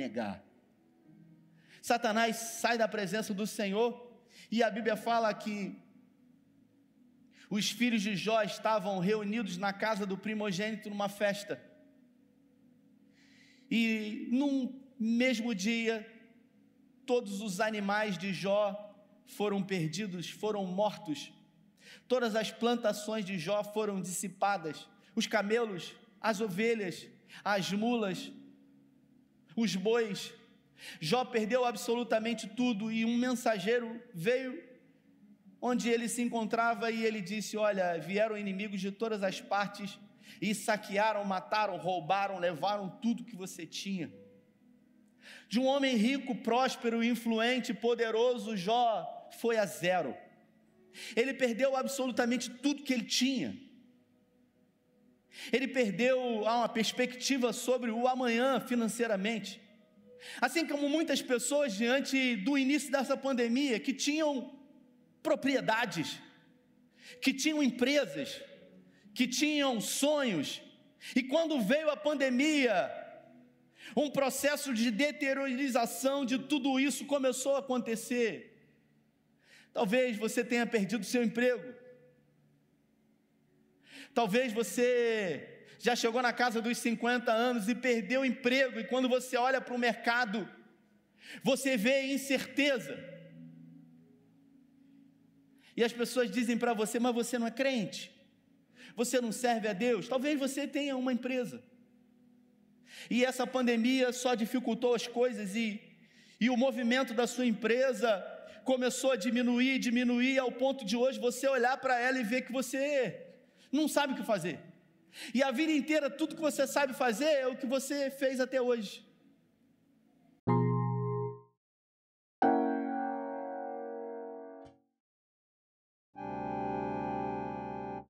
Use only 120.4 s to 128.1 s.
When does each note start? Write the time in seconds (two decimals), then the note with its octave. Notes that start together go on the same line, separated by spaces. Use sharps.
120.47 B2 F3 G#4 A#5 C6
122.42 A#3 C#4 E4 F#5 G5
126.16 D2 C3 G3 D4 G5 G#5